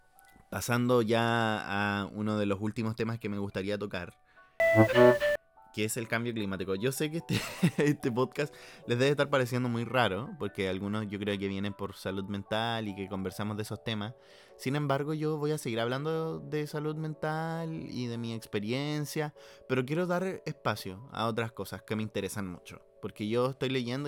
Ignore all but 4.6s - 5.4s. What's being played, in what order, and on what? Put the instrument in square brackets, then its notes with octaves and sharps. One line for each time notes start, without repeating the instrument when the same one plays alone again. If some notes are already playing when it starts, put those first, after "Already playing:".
Already playing: [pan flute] E5
[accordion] A2
[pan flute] C5
[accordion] B2 [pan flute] D5
[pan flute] D5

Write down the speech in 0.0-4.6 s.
pasando ya a uno de los últimos temas que me gustaría tocar